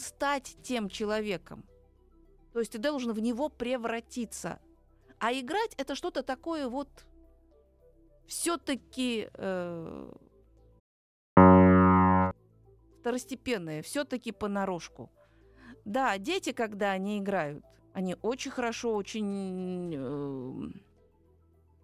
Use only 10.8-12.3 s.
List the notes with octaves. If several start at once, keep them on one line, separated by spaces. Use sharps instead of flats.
F#2